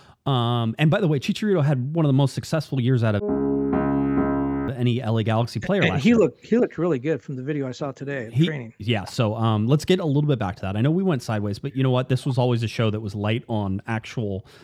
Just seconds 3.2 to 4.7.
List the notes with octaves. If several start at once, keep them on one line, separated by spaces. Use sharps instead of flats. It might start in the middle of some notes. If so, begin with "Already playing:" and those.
Already playing: G#3
C#2
C#2
C#2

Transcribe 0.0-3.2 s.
Um, and by the way, Chicharito had one of the most successful years out of